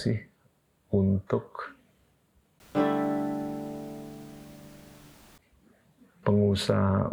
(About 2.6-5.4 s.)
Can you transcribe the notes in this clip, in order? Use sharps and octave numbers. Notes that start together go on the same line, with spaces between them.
D3 G3 A3 E4